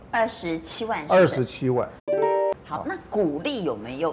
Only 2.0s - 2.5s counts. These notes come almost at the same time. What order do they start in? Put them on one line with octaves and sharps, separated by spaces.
D5 G4 A4 A#4